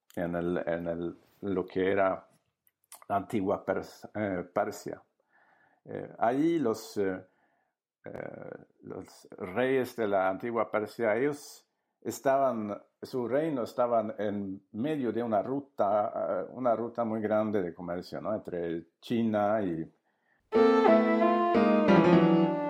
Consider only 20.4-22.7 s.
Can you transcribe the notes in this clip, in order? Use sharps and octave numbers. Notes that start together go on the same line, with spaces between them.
A#3 C4 A4
A3 B3 E4
F4
G#3 A#3 D#4
F3 G3 C#4
E3
F3
E3 F#3
D4